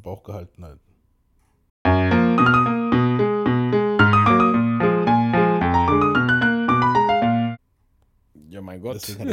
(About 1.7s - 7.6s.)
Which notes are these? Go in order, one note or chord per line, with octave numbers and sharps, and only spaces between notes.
F#2
F3 A#3
B2 D#6
F6
D#6
A#3
B2
G#3
B2
G#3
G#2 F6
D#6
F#3 A#3 D6
D#6
A#2
F3 G#3
A#2 G#5
F3 G#3
F2
A#5
D3 G#3 D6
D#6
B2 F6
F#6
A#3 F#6
B2 D6
B5
G#3 A#5
F5
A#2 F5